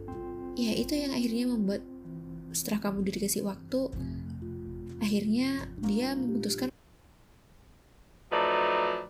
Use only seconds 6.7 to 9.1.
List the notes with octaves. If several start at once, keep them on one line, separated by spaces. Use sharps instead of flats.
F3 F#3 A3 D#4 B4 D5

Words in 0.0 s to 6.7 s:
ya itu yang akhirnya membuat setelah kamu dikasih waktu akhirnya dia memutuskan